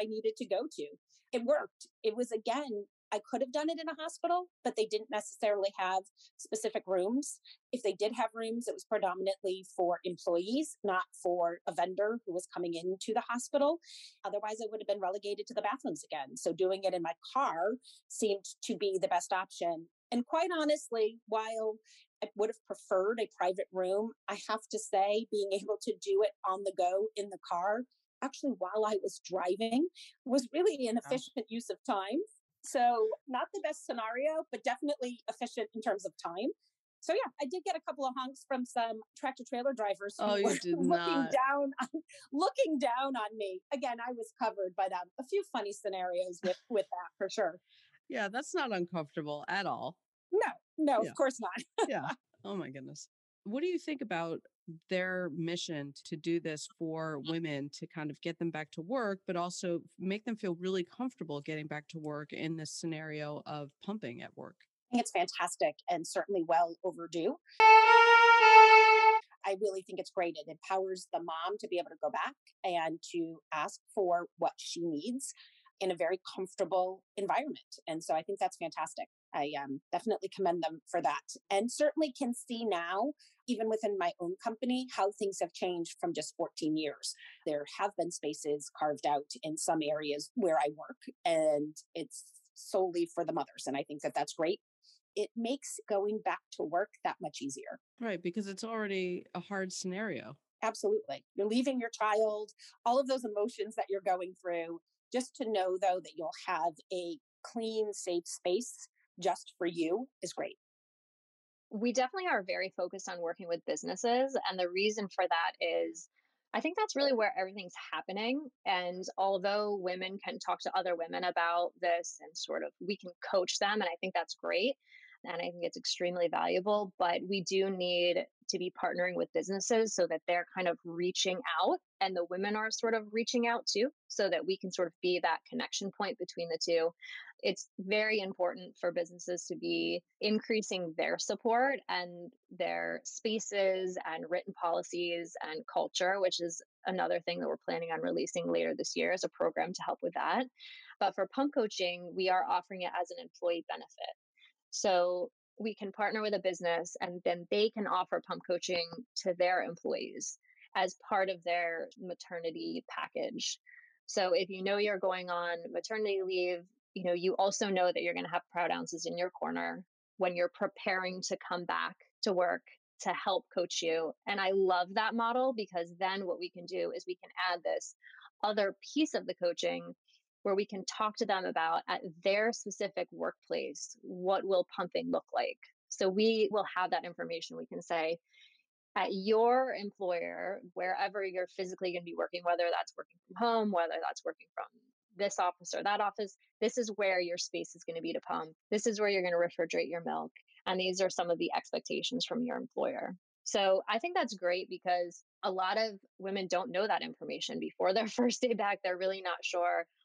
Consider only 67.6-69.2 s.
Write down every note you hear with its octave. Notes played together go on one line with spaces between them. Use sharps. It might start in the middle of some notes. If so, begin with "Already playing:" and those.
Already playing: A4
A#4
A4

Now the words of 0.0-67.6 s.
I needed to go to. It worked. It was again I could have done it in a hospital, but they didn't necessarily have specific rooms. If they did have rooms, it was predominantly for employees, not for a vendor who was coming into the hospital. Otherwise, I would have been relegated to the bathrooms again. So doing it in my car seemed to be the best option. And quite honestly, while I would have preferred a private room, I have to say, being able to do it on the go in the car actually while I was driving was really an efficient use of time so, not the best scenario, but definitely efficient in terms of time. So yeah, I did get a couple of honks from some tractor trailer drivers who oh, were looking not. down, on, looking down on me. Again, I was covered by them. A few funny scenarios with with that for sure. Yeah, that's not uncomfortable at all. No, no, yeah. of course not. yeah. Oh my goodness. What do you think about their mission to do this for mm-hmm. women to kind of get them back to work, but also make them feel really comfortable getting back to work in this scenario of pumping at work? I think it's fantastic and certainly well overdue.